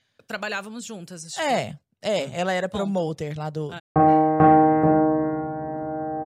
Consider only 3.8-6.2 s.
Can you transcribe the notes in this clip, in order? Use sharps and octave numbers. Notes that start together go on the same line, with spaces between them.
D#3
D#3
D#3